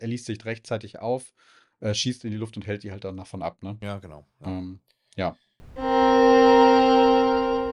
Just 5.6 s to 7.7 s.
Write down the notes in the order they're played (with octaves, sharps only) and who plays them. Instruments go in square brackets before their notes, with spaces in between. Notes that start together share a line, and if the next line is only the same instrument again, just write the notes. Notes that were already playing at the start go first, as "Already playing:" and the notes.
[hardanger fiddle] C4 A#4